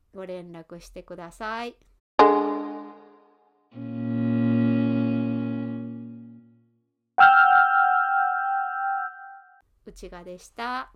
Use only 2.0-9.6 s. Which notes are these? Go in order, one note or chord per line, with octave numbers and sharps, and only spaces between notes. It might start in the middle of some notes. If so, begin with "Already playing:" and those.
D3 G#3
A#2 C#4
F#5 G5 E6 F6 G6